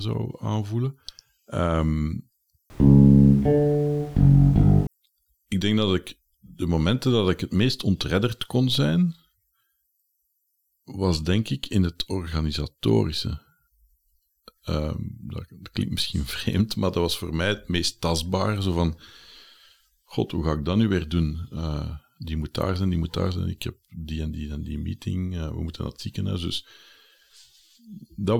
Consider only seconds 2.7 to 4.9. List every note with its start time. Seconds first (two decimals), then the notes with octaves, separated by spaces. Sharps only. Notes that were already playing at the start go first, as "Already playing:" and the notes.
2.80 C#2
3.45 D3
4.16 F#1
4.56 G1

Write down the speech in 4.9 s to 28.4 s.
ik denk dat ik de momenten dat ik het meest ontredderd kon zijn, was denk ik in het organisatorische. Ehm, dat, klinkt misschien vreemd, maar dat was voor mij het meest tastbare. Zo van, god, hoe ga ik dat nu weer doen? Eh, die moet daar zijn, die moet daar zijn. Ik heb die en die en die meeting. eh, we moeten naar het ziekenhuis. Dus dat